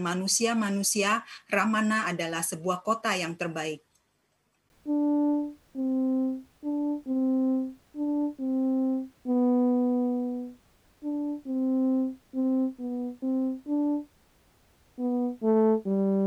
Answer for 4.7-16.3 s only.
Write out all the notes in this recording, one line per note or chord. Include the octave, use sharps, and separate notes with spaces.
D4
C4
D4
C4
D4
C4
B3
D4
C4
C4
B3
C4
D4
B3
A3
G3